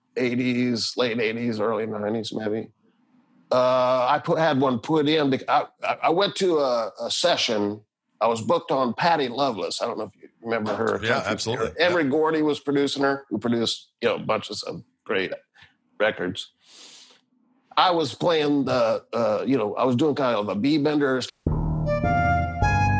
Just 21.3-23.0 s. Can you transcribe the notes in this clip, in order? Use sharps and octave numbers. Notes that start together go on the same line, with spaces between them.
D#1 D#2
D5
E2 G#2 C3 F5
G1 G2 C3 G#5